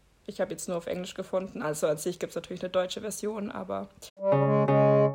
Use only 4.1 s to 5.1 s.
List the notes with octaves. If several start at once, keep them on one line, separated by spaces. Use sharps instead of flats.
G3
C#3
G3
G#3
C#3 G#3